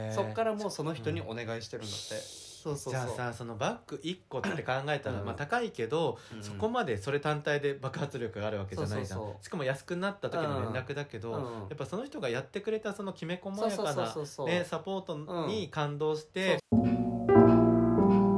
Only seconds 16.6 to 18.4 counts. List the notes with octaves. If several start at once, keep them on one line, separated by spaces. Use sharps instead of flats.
B1 A#2
G4
A#1 A#2 E4
A#1 A#2 G3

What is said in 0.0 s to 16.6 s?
そっからもうその人にお願いしてるんだって、そうそうじゃあさそのバッグ1個って考えたら、うん。まあ高いけど、うん。そこまでそれ単体で爆発力があるわけじゃないじゃん。そうそうそう。しかも安くなった時の連絡だけど、うん。やっぱその人がやってくれたそのきめ細やかそうそうなそうそう。ねサポートに感動して、うん。